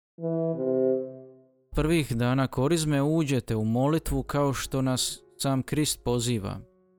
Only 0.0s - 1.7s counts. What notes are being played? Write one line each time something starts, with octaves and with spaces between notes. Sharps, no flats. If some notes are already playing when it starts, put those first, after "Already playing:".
E3
C3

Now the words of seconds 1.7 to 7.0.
prvih dana korizme uđete u molitvu kao što nas sam Krist poziva.